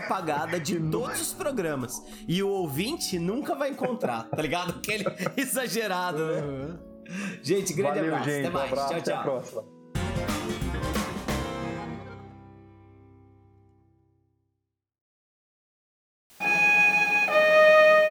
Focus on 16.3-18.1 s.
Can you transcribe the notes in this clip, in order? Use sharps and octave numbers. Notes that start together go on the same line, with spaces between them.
G#5
D#5